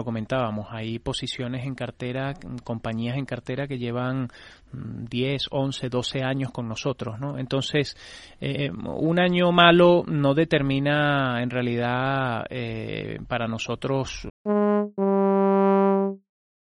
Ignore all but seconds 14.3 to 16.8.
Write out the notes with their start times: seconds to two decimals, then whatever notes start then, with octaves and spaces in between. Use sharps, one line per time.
14.46 G#3
14.99 G3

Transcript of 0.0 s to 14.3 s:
comentábamos, hay posiciones en cartera, compañías en cartera que llevan 10, 11, 12 años con nosotros, ¿no? Entonces, eh, un año malo no determina en realidad eh, para nosotros